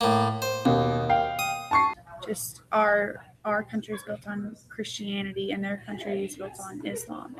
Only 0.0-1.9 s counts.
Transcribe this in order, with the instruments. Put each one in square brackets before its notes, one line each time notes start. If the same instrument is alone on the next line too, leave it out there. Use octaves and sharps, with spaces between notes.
[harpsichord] A2 A#3
C5
[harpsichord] D#2 [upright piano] B2
[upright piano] F5 G5
[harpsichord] D#6
[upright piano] A5 C#6 C7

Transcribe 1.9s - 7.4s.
Just our our country is built on Christianity and their country is built on Islam,